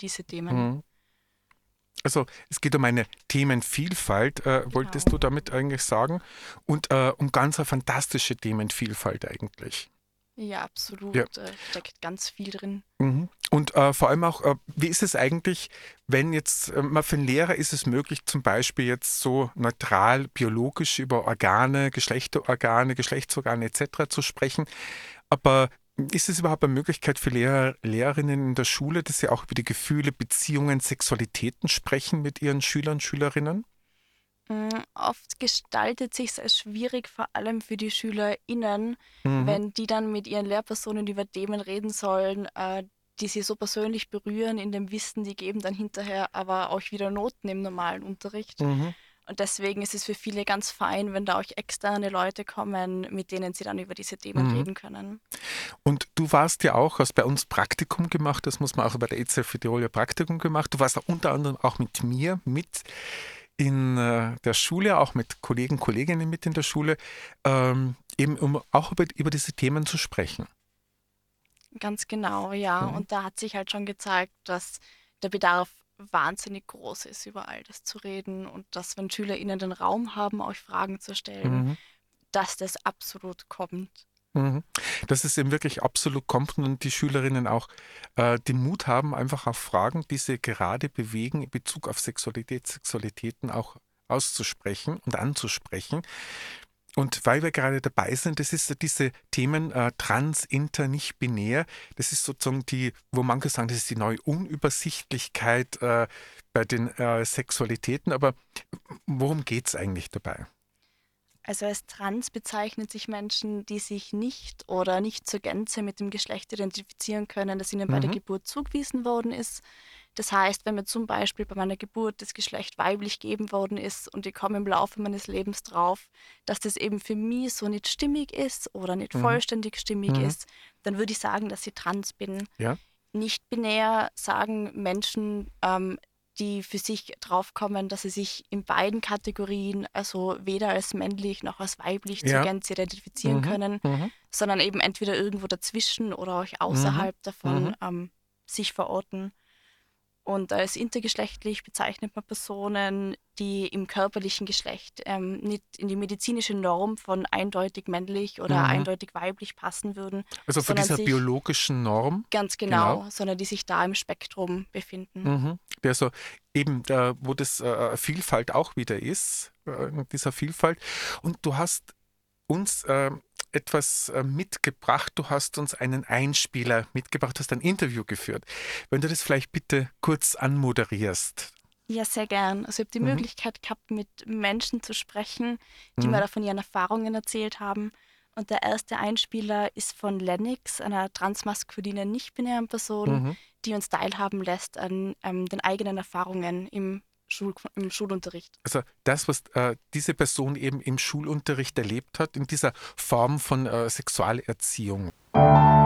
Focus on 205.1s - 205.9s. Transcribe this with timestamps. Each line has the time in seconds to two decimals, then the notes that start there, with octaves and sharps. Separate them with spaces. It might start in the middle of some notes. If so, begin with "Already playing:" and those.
205.34 D2 D3 A3 G5
205.55 A5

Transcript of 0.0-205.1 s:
diese Themen. Mhm. Also es geht um eine Themenvielfalt, äh, wolltest genau. du damit eigentlich sagen? Und äh, um ganz eine fantastische Themenvielfalt eigentlich. Ja, absolut. Ja. Da steckt ganz viel drin. Mhm. Und äh, vor allem auch, äh, wie ist es eigentlich, wenn jetzt, äh, mal für einen Lehrer ist es möglich, zum Beispiel jetzt so neutral biologisch über Organe, Geschlechterorgane, Geschlechtsorgane etc. zu sprechen. Aber ist es überhaupt eine Möglichkeit für Lehrer, Lehrerinnen in der Schule, dass sie auch über die Gefühle, Beziehungen, Sexualitäten sprechen mit ihren Schülern, Schülerinnen? Mm, oft gestaltet sich als schwierig, vor allem für die SchülerInnen, mhm. wenn die dann mit ihren Lehrpersonen über Themen reden sollen, äh, die sie so persönlich berühren in dem Wissen, die geben dann hinterher aber auch wieder Noten im normalen Unterricht. Mhm. Und deswegen ist es für viele ganz fein, wenn da auch externe Leute kommen, mit denen sie dann über diese Themen mhm. reden können. Und du warst ja auch, hast bei uns Praktikum gemacht, das muss man auch bei der EZF für Tirol ja Praktikum gemacht. Du warst unter anderem auch mit mir mit in äh, der Schule, auch mit Kollegen, Kolleginnen mit in der Schule, ähm, eben um auch über, über diese Themen zu sprechen. Ganz genau, ja. Mhm. Und da hat sich halt schon gezeigt, dass der Bedarf wahnsinnig groß ist, über all das zu reden und dass, wenn SchülerInnen den Raum haben, euch Fragen zu stellen, mhm. dass das absolut kommt. Mhm. Dass es eben wirklich absolut kommt und die Schülerinnen auch äh, den Mut haben, einfach auf Fragen, die sie gerade bewegen, in Bezug auf Sexualität, Sexualitäten auch auszusprechen und anzusprechen. Und weil wir gerade dabei sind, das ist diese Themen äh, trans, inter, nicht binär. Das ist sozusagen die, wo manche sagen, das ist die neue Unübersichtlichkeit äh, bei den äh, Sexualitäten. Aber worum geht es eigentlich dabei? Also als trans bezeichnet sich Menschen, die sich nicht oder nicht zur Gänze mit dem Geschlecht identifizieren können, das ihnen mhm. bei der mhm. Geburt zugewiesen worden ist. Das heißt, wenn mir zum Beispiel bei meiner Geburt das Geschlecht weiblich gegeben worden ist und ich komme im Laufe meines Lebens drauf, dass das eben für mich so nicht stimmig ist oder nicht mhm. vollständig stimmig mhm. ist, dann würde ich sagen, dass ich trans bin. Ja. Nicht binär sagen Menschen, ähm, die für sich draufkommen, dass sie sich in beiden Kategorien, also weder als männlich noch als weiblich ja. zur Gänze identifizieren mhm. können, mhm. sondern eben entweder irgendwo dazwischen oder auch außerhalb mhm. davon mhm. ähm, sich verorten. Und als intergeschlechtlich bezeichnet man Personen, die im körperlichen Geschlecht ähm, nicht in die medizinische Norm von eindeutig männlich oder mhm. eindeutig weiblich passen würden. Also von dieser sich, biologischen Norm? Ganz genau, genau, sondern die sich da im Spektrum befinden. Mhm. Also eben, da, wo das äh, Vielfalt auch wieder ist, äh, dieser Vielfalt. Und du hast uns äh, etwas äh, mitgebracht. Du hast uns einen Einspieler mitgebracht, hast ein Interview geführt. Wenn du das vielleicht bitte kurz anmoderierst. Ja, sehr gern. Also ich habe die mhm. Möglichkeit gehabt, mit Menschen zu sprechen, die mhm. mir da von ihren Erfahrungen erzählt haben. Und der erste Einspieler ist von Lennox, einer transmaskulinen, nicht-binären Person, mhm. die uns teilhaben lässt an ähm, den eigenen Erfahrungen im Schul im Schulunterricht. Also das, was äh, diese Person eben im Schulunterricht erlebt hat, in dieser Form von äh, Sexualerziehung,